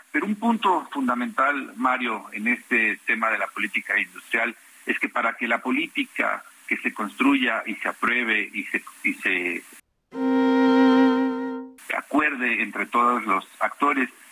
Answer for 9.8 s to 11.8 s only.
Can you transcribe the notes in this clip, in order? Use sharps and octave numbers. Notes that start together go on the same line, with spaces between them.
C4 A#4